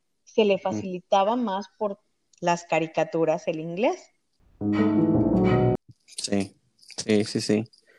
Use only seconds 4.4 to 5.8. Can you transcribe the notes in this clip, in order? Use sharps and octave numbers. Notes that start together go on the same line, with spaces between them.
G#2
A3
E3
A#1
F#3
B2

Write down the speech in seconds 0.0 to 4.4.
se le facilitaba más por las caricaturas el inglés.